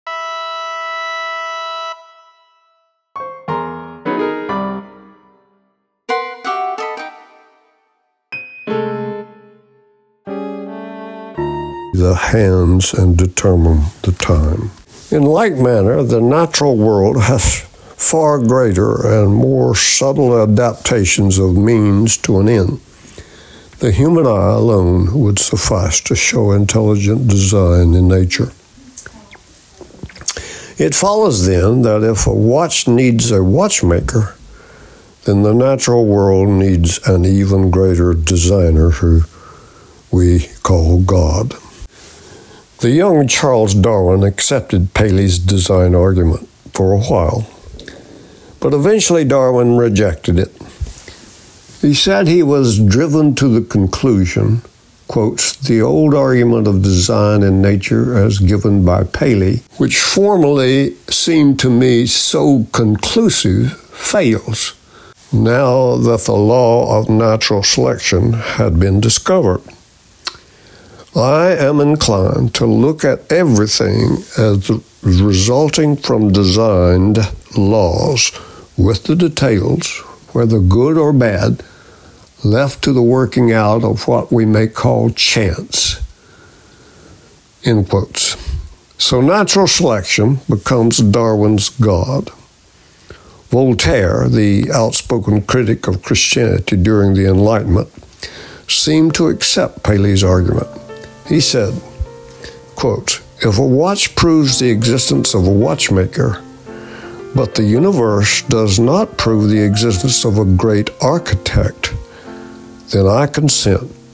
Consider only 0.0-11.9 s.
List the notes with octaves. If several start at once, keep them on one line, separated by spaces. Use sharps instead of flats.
E5 B5
C5 C#6
E2 A#4 A#5 C6
F#3 B3 C#4 D#4 G#4
D#4 G#4 A#4
C2 G3 D5 B5
A#4 B4 F#5 C6
F#4 G4 E5 F#5
A4 D#5 B5
D#4 G5
D#7
C3 G#3 A3 A4
G3 C#4 G4 G#4
A3
D2 D#4 F4 A5 A#5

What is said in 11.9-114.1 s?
the hands and determine the time. In like manner, the natural world has far greater and more subtle adaptations of means to an end. The human eye alone would suffice to show intelligent design in nature. It follows then that if a watch needs a watchmaker, then the natural world needs an even greater designer who we call God. The young Charles Darwin accepted Paley's design argument for a while but eventually Darwin rejected it. He said he was driven to the conclusion, quotes, the old argument of design in nature as given by Paley, which formerly seemed to me so conclusive, fails now that the law of natural selection had been discovered. I am inclined to look at everything as resulting from designed laws with the details, whether good or bad, left to the working out of what we may call chance. End quotes. So natural selection becomes Darwin's God. Voltaire, the outspoken critic of Christianity during the Enlightenment, seemed to accept Paley's argument. He said, quote, If a watch proves the existence of a watchmaker, but the universe does not prove the existence of a great architect, then I consent